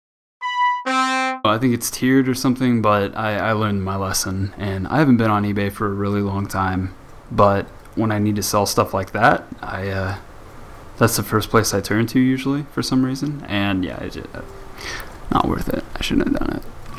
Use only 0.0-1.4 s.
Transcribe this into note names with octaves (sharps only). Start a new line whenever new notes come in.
B5
C4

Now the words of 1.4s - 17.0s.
I think it's tiered or something, but I, I learned my lesson, and I haven't been on eBay for a really long time. But when I need to sell stuff like that, I uh, that's the first place I turn to usually for some reason. And yeah, it just, not worth it. I shouldn't have done it.